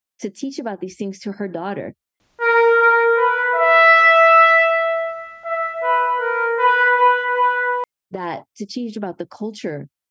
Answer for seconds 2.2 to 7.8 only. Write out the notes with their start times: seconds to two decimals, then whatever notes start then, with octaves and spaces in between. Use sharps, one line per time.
2.41 A#4
2.79 A#4
3.17 B4
3.55 E5
5.45 E5
5.83 B4
6.20 A#4
6.59 B4
6.96 B4
7.35 B4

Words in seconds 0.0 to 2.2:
to teach about these things to her daughter,